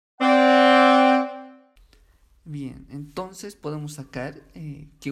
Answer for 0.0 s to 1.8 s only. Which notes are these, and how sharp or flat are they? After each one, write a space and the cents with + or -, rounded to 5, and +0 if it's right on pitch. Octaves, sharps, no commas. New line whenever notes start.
C4 +0 D5 -20 F#5 +0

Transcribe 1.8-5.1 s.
Bien, entonces podemos sacar eh, que